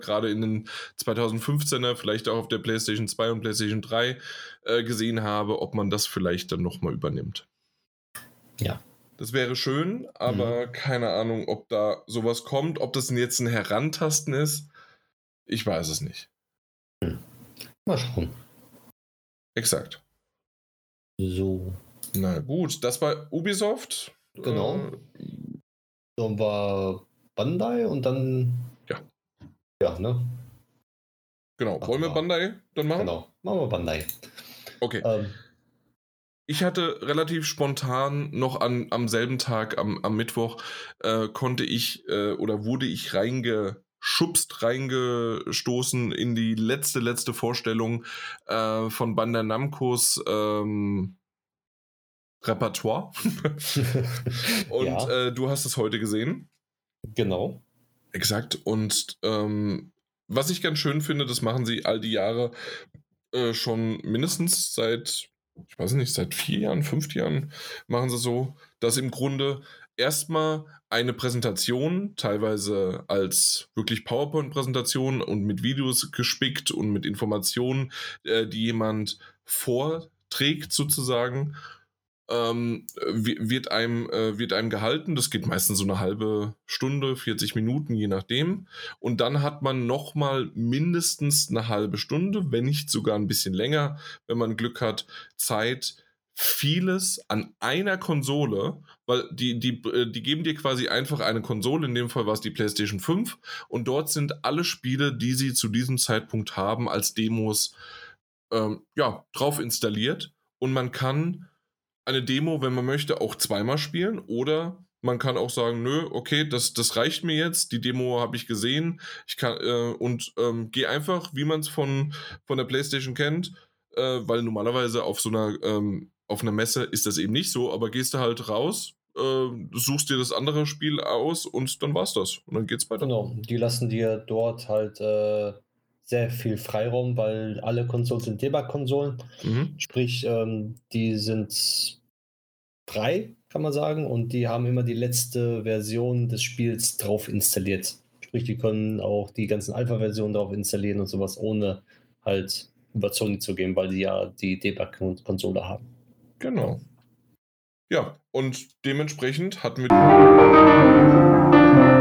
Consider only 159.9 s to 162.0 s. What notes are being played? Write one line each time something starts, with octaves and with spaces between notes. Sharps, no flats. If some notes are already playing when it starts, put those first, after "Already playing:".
Already playing: G2 F4
D#3
G4
D#3
G2 A#4
G2 D#4
D4
D#3
C4
D3
F3
F2
F3 D4
C3 C4
D4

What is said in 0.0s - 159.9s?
gerade in den 2015er vielleicht auch auf der PlayStation 2 und PlayStation 3 äh, gesehen habe, ob man das vielleicht dann noch mal übernimmt. Ja. Das wäre schön, aber mhm. keine Ahnung, ob da sowas kommt, ob das jetzt ein Herantasten ist. Ich weiß es nicht. Hm. Mal schauen. Exakt. So. Na gut, das war Ubisoft. Genau. Äh, dann war Bandai und dann. Ja. Ja, ne? Genau. Wollen wir Bandai dann machen? Genau. Machen wir Bandai. Okay. Ähm. Ich hatte relativ spontan noch an, am selben Tag, am, am Mittwoch, äh, konnte ich äh, oder wurde ich reingeschubst, reingestoßen in die letzte, letzte Vorstellung äh, von Bandai Namcos ähm, Repertoire. und ja. äh, du hast es heute gesehen. Genau. Exakt. Und ähm, was ich ganz schön finde, das machen sie all die Jahre äh, schon mindestens seit, ich weiß nicht, seit vier Jahren, fünf Jahren machen sie so, dass im Grunde erstmal eine Präsentation, teilweise als wirklich PowerPoint-Präsentation und mit Videos gespickt und mit Informationen, äh, die jemand vorträgt sozusagen ähm, wird, einem, äh, wird einem gehalten. Das geht meistens so eine halbe Stunde, 40 Minuten, je nachdem. Und dann hat man nochmal mindestens eine halbe Stunde, wenn nicht sogar ein bisschen länger, wenn man Glück hat, Zeit, vieles an einer Konsole, weil die, die, äh, die geben dir quasi einfach eine Konsole, in dem Fall war es die PlayStation 5, und dort sind alle Spiele, die sie zu diesem Zeitpunkt haben, als Demos ähm, ja, drauf installiert. Und man kann eine Demo, wenn man möchte, auch zweimal spielen oder man kann auch sagen, nö, okay, das, das reicht mir jetzt. Die Demo habe ich gesehen. Ich kann äh, und ähm, gehe einfach, wie man es von, von der PlayStation kennt, äh, weil normalerweise auf so einer ähm, auf einer Messe ist das eben nicht so, aber gehst du halt raus, äh, suchst dir das andere Spiel aus und dann war's das. Und dann geht's weiter. Genau, die lassen dir dort halt äh, sehr viel Freiraum, weil alle Konsolen sind Debug-Konsolen. Mhm. Sprich, ähm, die sind frei, kann man sagen, und die haben immer die letzte Version des Spiels drauf installiert. Sprich, die können auch die ganzen Alpha-Versionen drauf installieren und sowas, ohne halt über Sony zu gehen, weil die ja die Debug-Konsole haben. Genau. Ja, und dementsprechend hatten wir